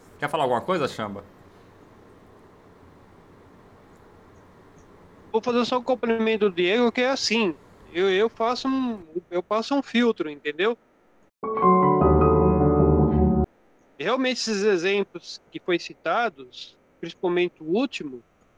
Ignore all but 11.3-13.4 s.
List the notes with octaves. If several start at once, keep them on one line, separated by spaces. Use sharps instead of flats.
A3 C#6
C#6
F#3 C6
D3 B5
D#2 D#6
A3 D#6
F#3
D3
D#2
D2
F#3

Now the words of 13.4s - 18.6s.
Realmente esses exemplos que foi citados, principalmente o último,